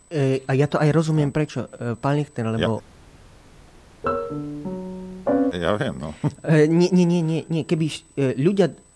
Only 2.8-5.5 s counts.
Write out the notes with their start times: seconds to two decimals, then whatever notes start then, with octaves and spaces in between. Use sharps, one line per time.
4.04 A#4 C#5 E6
4.30 D3
4.65 F#3
5.26 C4 C#4 B4 D5 F5